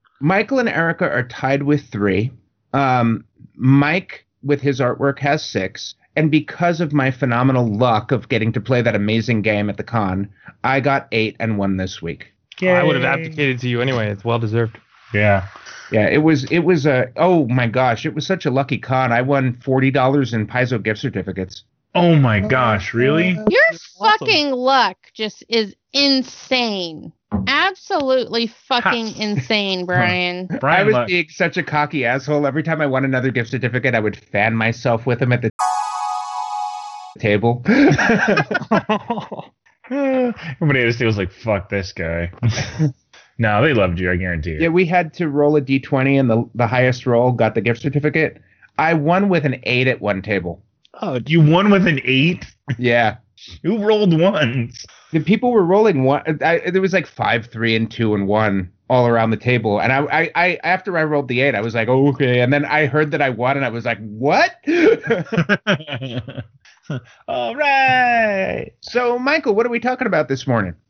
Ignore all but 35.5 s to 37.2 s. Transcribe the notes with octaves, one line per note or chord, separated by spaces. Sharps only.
F#5 G#5 A5 B5 C#6 D#6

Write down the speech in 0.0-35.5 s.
Michael and Erica are tied with three. Um, Mike, with his artwork, has six. And because of my phenomenal luck of getting to play that amazing game at the con, I got eight and won this week. I would have abdicated to you anyway. It's well deserved. Yeah. Yeah, it was it was a oh my gosh, it was such a lucky con. I won forty dollars in Paizo gift certificates. Oh my gosh, really? Your awesome. fucking luck just is insane. Absolutely fucking insane, Brian. I Brian, was luck- being such a cocky asshole. Every time I won another gift certificate, I would fan myself with them at the